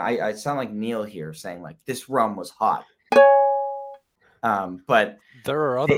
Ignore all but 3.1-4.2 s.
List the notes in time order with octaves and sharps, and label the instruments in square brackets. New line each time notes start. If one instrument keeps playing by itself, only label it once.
[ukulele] C#5 G#5